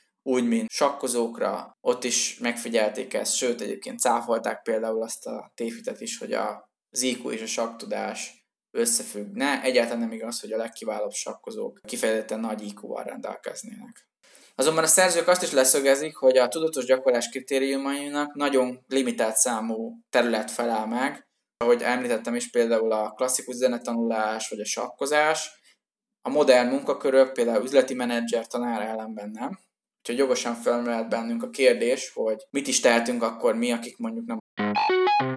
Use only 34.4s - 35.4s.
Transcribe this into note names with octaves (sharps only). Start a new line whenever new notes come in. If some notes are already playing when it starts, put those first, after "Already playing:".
G#2
G#5 A5
F#4
G#5
C3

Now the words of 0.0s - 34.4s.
úgy, mint sakkozókra, ott is megfigyelték ezt, sőt egyébként cáfolták például azt a tévhitet is, hogy a IQ és a saktudás összefüggne. Egyáltalán nem igaz, hogy a legkiválóbb sakkozók kifejezetten nagy IQ-val rendelkeznének. Azonban a szerzők azt is leszögezik, hogy a tudatos gyakorlás kritériumainak nagyon limitált számú terület felel meg, ahogy említettem is például a klasszikus zenetanulás vagy a sakkozás, a modern munkakörök, például üzleti menedzser, tanár ellenben nem. Úgyhogy jogosan felmerült bennünk a kérdés, hogy mit is tehetünk akkor mi, akik mondjuk nem